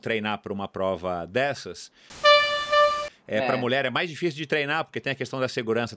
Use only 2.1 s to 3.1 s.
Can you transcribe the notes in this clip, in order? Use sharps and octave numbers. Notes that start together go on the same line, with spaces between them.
D5
D5